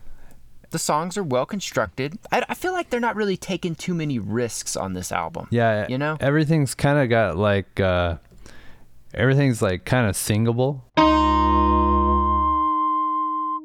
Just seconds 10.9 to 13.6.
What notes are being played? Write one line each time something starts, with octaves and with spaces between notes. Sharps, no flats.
C#2 D#4 C6